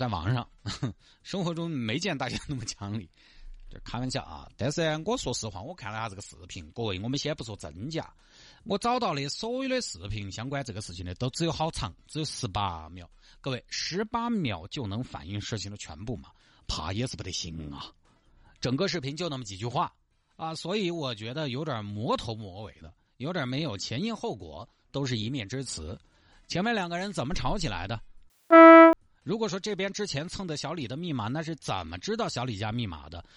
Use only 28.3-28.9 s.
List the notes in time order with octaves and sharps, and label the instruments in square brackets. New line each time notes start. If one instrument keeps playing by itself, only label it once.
[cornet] E4